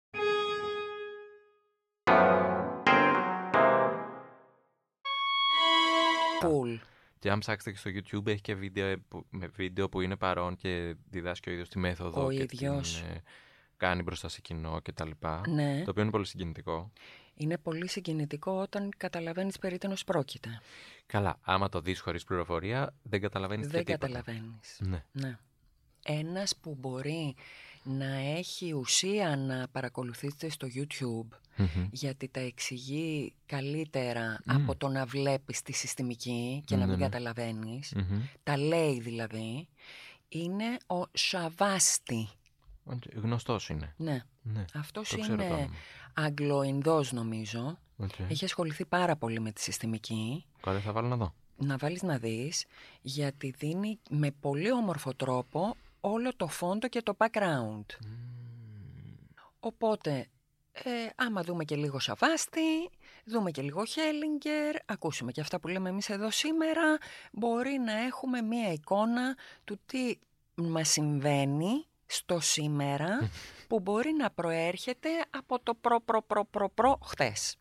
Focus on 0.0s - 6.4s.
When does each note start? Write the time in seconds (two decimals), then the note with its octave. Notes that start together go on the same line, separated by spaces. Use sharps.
0.17 G#4
2.07 F#2 A2 E3 F3 B3
2.87 G1 C4 G#4 A#4 C5 G5
3.15 F#3
3.54 C3 E3 G#3 A#3
5.06 C#6
5.53 E4 B5 C6